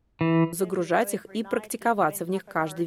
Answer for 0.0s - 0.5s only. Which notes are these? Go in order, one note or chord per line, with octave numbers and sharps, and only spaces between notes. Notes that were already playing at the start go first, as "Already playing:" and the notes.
E3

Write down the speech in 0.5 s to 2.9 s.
загружать их и практиковаться в них каждый